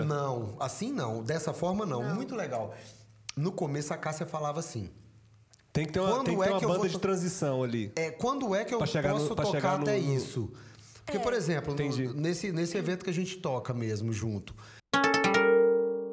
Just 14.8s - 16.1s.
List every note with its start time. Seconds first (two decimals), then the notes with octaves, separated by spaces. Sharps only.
14.93 C#4
15.04 A4
15.14 A4
15.24 G3
15.34 A#4